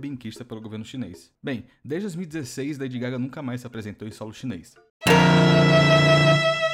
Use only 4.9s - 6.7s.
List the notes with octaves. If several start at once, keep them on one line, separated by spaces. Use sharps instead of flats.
F2 D3 F3 A#4 E5